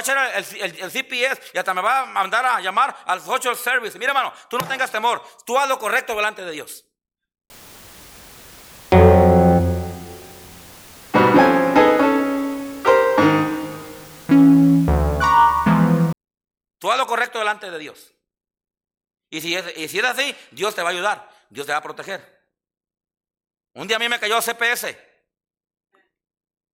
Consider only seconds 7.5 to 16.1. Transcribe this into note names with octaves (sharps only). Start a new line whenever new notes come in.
F2 F#3
G#2 B2 G3 B3 F#4
F3 C4 C#4 A4 G#5
B3 D#4 G#4 A4 B4 G#5
C#4 A4
G4 A#4 C5
G#2 D#3
E3 C#4
D2
A#5 B5 C#6 D6 F#6
E3 F3 G#3 B3